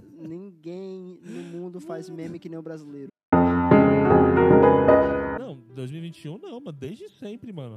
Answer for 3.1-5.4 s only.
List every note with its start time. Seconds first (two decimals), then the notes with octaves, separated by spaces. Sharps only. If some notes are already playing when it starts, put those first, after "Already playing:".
3.32 F2
3.71 C#3 G#3
4.05 F#4
4.10 F2 G#4
4.36 F#4 A#4
4.50 C#3 G#3 A#4
4.63 G#4 B4
4.88 C#2 B4 D#5